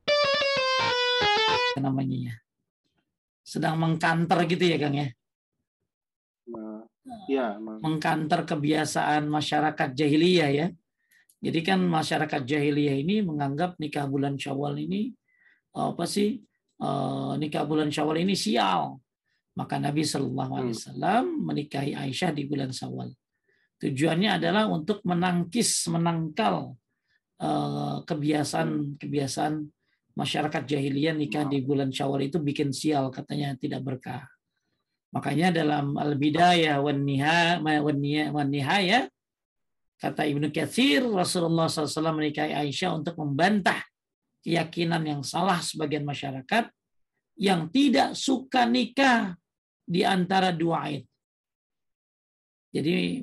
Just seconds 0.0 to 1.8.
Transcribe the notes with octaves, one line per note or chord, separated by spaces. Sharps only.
D5
C#5
D5
C#5
C5
A#4
B4
G#4
A4
C5
B4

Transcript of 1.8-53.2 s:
ya namanya ya? Sedang mengkanter gitu ya Kang ya? Ya, mengkanter kebiasaan masyarakat jahiliyah ya. Jadi kan masyarakat jahiliyah ini menganggap nikah bulan Syawal ini apa sih? Uh, nikah bulan Syawal ini sial. Maka Nabi Shallallahu Alaihi hmm. Wasallam menikahi Aisyah di bulan Syawal. Tujuannya adalah untuk menangkis, menangkal uh, kebiasaan kebiasaan masyarakat jahiliyah nikah di bulan Syawal itu bikin sial katanya tidak berkah. Makanya dalam Al-Bidayah wan Nihayah kata Ibnu Katsir Rasulullah SAW menikahi Aisyah untuk membantah keyakinan yang salah sebagian masyarakat yang tidak suka nikah di antara dua Aid. Jadi